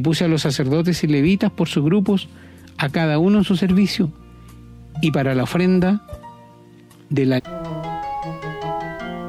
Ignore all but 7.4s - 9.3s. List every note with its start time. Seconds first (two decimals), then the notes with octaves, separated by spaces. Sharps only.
7.45 F3 E4
7.57 E3
7.64 E4
7.70 D#3
7.81 E3 G#4
8.03 C#5
8.22 E3 C#5
8.42 D#3 G#4
8.61 D#3 E4
8.77 F3
8.80 E3 G4
8.99 F3 A#3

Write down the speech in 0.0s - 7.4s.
puse a los sacerdotes y levitas por sus grupos, a cada uno en su servicio, y para la ofrenda de la